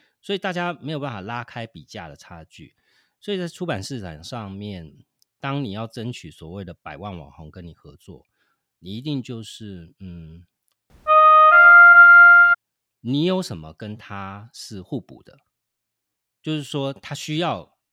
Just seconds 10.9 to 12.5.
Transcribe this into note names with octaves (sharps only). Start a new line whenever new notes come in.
D#5
F5
F5